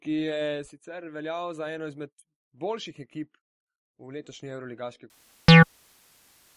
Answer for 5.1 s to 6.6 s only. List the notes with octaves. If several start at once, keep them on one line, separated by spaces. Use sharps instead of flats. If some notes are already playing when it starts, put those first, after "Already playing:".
E3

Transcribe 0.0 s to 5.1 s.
ki je sicer veljal za eno izmed boljših ekip v letošnji euroligaški